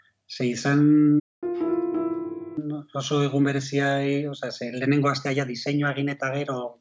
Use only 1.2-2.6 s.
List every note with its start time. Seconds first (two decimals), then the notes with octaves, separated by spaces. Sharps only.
1.43 F4
1.60 E4
1.68 F4
1.94 E4